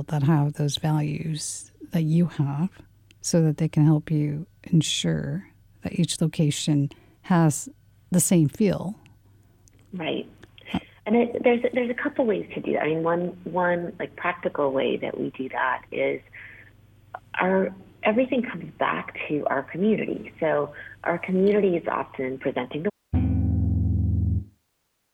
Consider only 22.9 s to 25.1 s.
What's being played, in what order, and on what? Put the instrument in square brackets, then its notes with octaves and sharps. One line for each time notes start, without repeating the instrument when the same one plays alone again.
[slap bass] E2 G#2 B3 C4